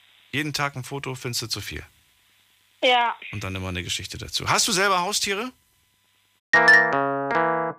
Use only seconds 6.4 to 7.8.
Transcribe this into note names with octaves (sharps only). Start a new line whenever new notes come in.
E3 A#3 A#6
A6
A#6
C#3
E3 A#3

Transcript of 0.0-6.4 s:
Jeden Tag ein Foto findest du zu viel? Ja, Und dann immer eine Geschichte dazu. Hast du selber Haustiere?